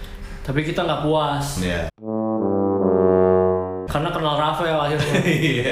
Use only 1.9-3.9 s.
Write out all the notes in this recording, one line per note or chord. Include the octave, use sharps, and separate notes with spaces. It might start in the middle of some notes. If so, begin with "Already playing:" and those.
A2
G2
F#2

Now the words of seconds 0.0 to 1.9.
Tapi kita nggak puas, Iya.